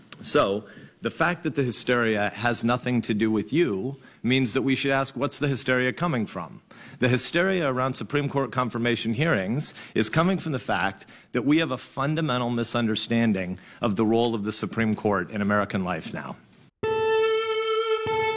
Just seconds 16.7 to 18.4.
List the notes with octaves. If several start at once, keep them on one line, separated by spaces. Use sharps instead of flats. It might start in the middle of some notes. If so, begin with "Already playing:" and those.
A4
A4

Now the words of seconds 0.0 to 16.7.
So, the fact that the hysteria has nothing to do with you means that we should ask what's the hysteria coming from? The hysteria around Supreme Court confirmation hearings is coming from the fact that we have a fundamental misunderstanding of the role of the Supreme Court in American life now.